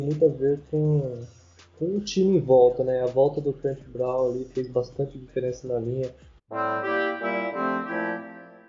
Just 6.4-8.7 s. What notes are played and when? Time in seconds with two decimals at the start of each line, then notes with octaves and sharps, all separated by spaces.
6.50 A2 G3 C4
6.84 G3 A#3 E4 G4
7.18 A#2 G3 A#3 E4
7.51 D3 F3 A3 C4 G4
7.86 A#2 F3 A3 E4 G4